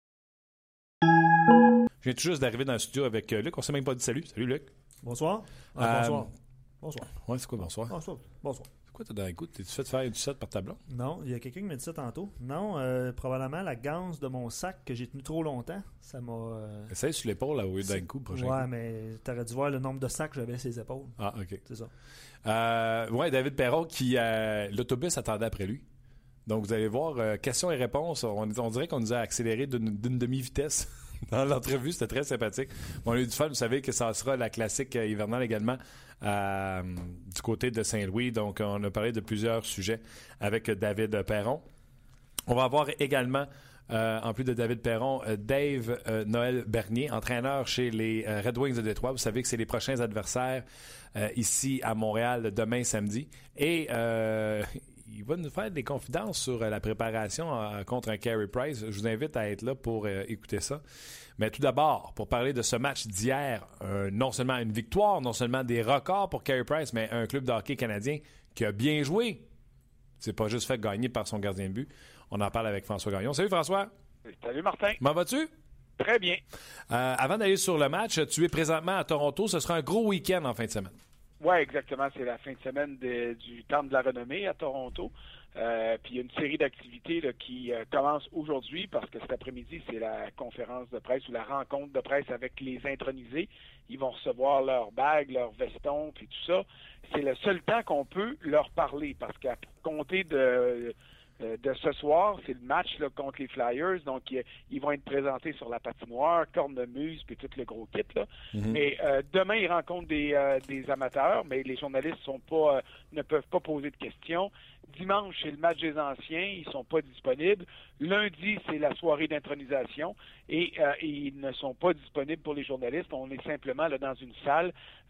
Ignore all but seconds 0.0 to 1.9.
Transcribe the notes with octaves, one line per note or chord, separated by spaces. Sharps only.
E3 E4 G#5 G#6
A#3 B4